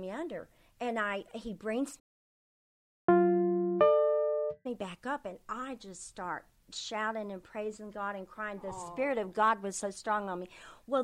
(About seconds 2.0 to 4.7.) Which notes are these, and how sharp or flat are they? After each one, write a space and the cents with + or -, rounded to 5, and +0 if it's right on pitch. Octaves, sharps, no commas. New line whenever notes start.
F#3 +20 F4 +0
A4 +0 D5 +35